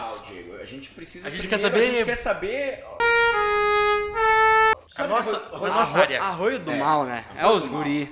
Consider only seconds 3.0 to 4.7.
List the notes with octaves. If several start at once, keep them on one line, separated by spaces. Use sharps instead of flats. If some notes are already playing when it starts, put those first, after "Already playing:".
Already playing: A#4
G#4
A4